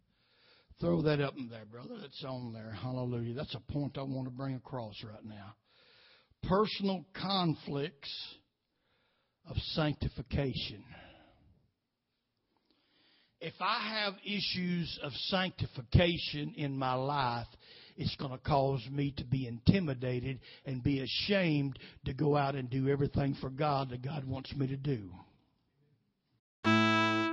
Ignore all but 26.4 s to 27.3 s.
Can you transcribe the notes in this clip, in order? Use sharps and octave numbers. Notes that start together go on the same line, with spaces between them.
A2 E4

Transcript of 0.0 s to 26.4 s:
Throw that up in there, brother. It's on there. Hallelujah. That's a point I want to bring across right now. Personal conflicts of sanctification. If I have issues of sanctification in my life, it's going to cause me to be intimidated and be ashamed to go out and do everything for God that God wants me to do.